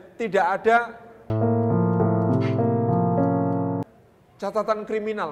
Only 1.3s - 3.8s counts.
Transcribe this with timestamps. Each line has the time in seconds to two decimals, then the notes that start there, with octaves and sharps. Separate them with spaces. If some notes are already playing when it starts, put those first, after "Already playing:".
Already playing: A2
1.41 A#3
1.70 F3
2.00 A2
2.29 C3
2.58 A#3
2.89 F3
3.17 C#4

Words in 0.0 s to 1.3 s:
Tidak ada